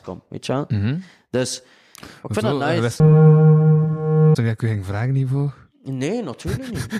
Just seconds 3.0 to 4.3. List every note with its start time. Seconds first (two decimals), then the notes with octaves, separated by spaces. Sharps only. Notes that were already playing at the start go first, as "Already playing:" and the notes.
Already playing: D#3
3.83 D#3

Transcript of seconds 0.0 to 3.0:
kom, weet je wel? Dus, ik vind dat nice.